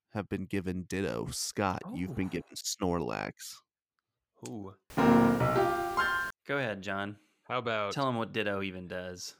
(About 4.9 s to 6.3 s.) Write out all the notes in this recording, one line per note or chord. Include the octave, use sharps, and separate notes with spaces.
D1 A#2 C4 A#4
B1
F4 G4
C6 F6 G6 A6